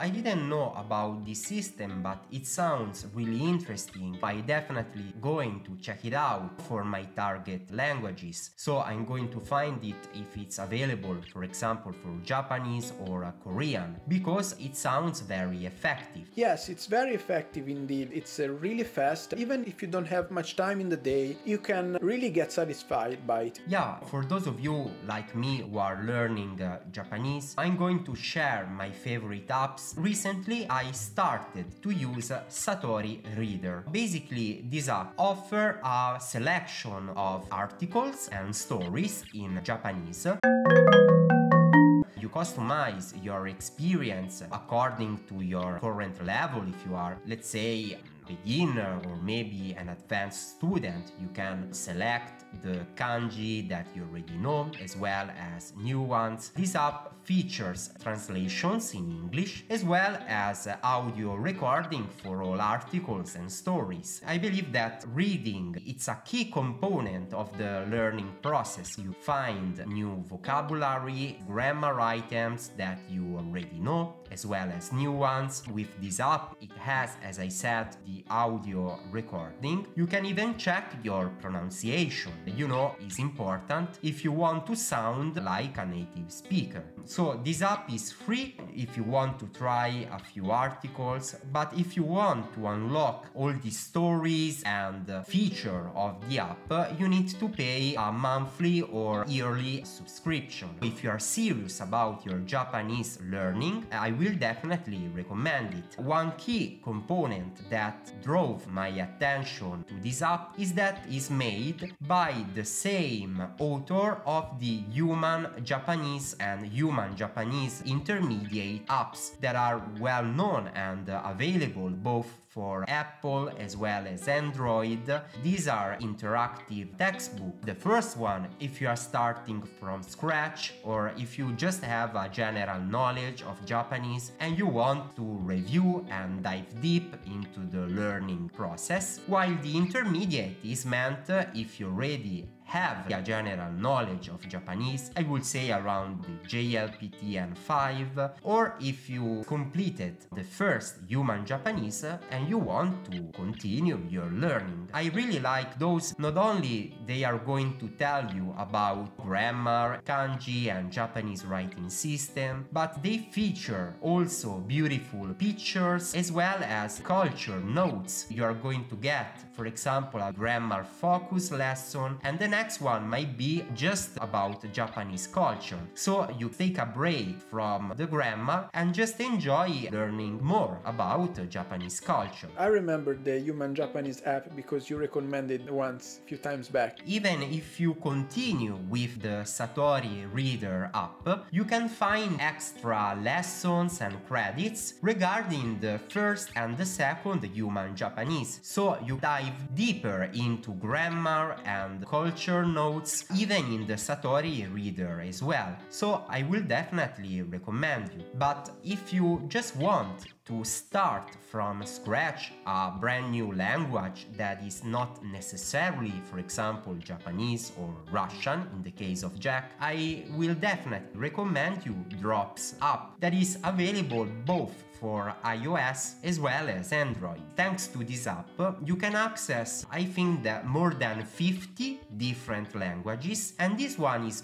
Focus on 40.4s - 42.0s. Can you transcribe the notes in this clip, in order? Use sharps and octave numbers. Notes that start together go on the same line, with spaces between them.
A#3 C5
E3 B4
C5
G3
B4
E3
A#3
E3
D4